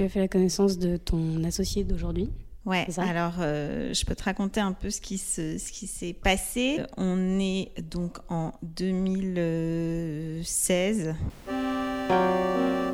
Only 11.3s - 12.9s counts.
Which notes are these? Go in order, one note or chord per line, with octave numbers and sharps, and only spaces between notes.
C4 G4 D5
F#3 F4 G5
A#3 C4